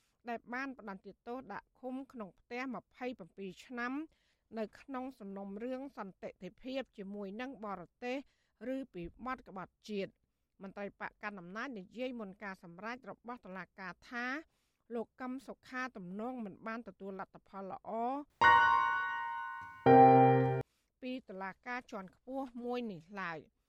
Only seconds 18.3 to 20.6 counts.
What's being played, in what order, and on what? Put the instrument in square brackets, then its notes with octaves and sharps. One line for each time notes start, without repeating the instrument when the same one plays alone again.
[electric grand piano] A#5 C6 C#6 F#6 A#6
C3 A#4 G5